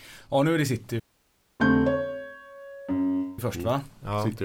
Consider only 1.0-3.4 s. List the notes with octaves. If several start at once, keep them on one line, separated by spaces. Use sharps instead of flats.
F1 D3 A3 C4 G6
C#5
F#2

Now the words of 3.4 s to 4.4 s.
först va? Ja. Sitter